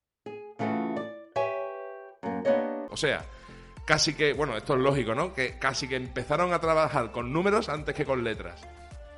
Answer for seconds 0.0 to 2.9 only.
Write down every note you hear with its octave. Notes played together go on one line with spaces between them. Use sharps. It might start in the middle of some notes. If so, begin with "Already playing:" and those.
G#4
C#3 E3 A3 F4 F#4
D5
G4 B4 C#5 E5 G#5
F#2 A#3
A#3 B3 D4 G4 C#5 D#5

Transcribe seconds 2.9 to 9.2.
O sea, casi que, bueno, esto es lógico, ¿no? Que casi que empezaron a trabajar con números antes que con letras.